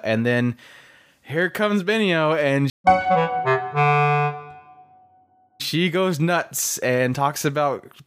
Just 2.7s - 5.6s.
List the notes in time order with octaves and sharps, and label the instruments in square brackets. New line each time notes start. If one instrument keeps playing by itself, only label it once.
[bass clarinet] F#3 [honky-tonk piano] F#5
[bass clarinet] F#3
E3
C3
D3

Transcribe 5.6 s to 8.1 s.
she goes nuts and talks about